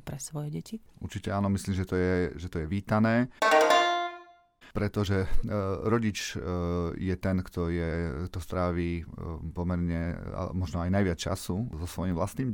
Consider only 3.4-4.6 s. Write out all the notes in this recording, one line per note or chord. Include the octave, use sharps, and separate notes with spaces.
A3
D#3
F3
F4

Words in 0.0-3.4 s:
pre svoje deti? Určite áno, myslím, že to je, že to je vítané,